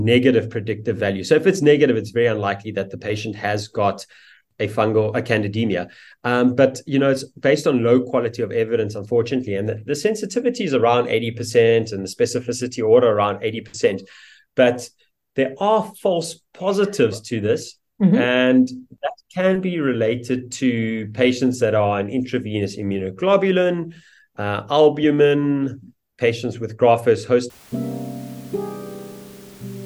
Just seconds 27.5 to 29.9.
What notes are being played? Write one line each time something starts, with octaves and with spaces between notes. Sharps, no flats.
C3 G3 A#3 B3 C#4 E5
E3 G3 D#4 G4 G#4
B2 G3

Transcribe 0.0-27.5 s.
negative predictive value. So if it's negative, it's very unlikely that the patient has got a fungal, a candidemia. Um, but, you know, it's based on low quality of evidence, unfortunately. And the, the sensitivity is around 80% and the specificity order around 80%. But there are false positives to this Mm-hmm. And that can be related to patients that are on intravenous immunoglobulin, uh, albumin, patients with graft versus host